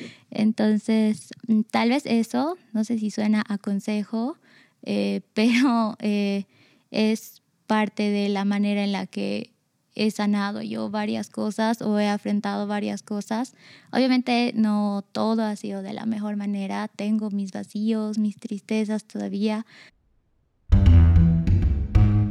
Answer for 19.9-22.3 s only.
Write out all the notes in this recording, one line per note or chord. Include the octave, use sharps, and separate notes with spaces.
G2
E2
E3
F#1
C#2
G#2